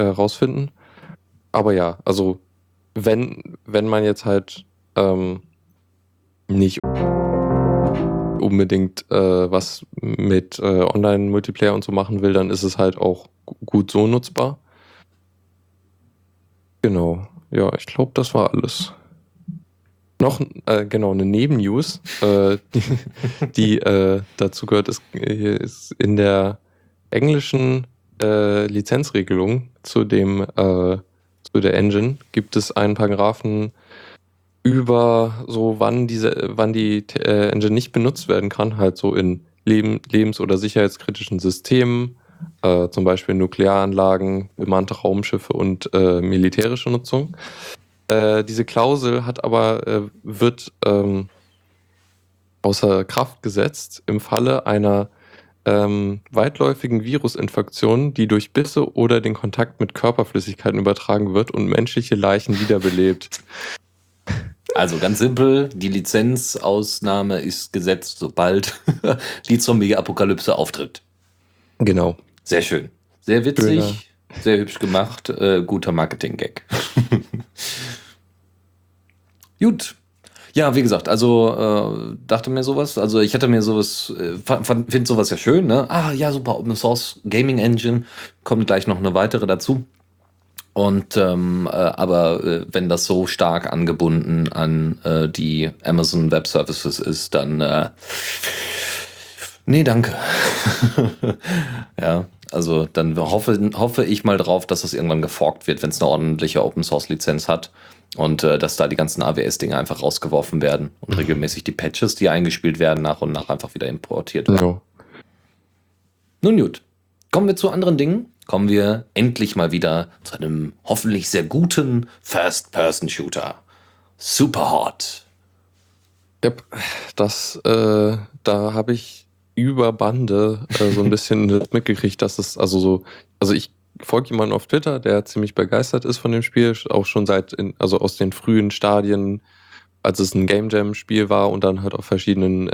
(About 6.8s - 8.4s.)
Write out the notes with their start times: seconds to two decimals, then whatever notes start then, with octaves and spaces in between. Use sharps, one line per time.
6.84 C2
7.00 F3
7.17 C3
7.33 C4
7.50 C2
7.66 F3
7.83 A1
7.99 E3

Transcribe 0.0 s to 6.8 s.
rausfinden. Aber ja, also wenn, wenn man jetzt halt ähm, nicht